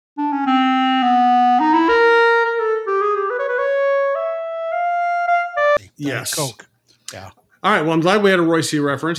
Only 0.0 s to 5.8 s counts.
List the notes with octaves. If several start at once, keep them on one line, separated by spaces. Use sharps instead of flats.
D4
C#4
C4
B3
D#4
E4
A#4
A#4
A4
G4
G#4
G4
B4
C#5
B4
C#5
E5
F5
F5
D5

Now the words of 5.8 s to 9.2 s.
Diet yes, Coke. Yeah. All right. Well, I'm glad we had a Reusse reference.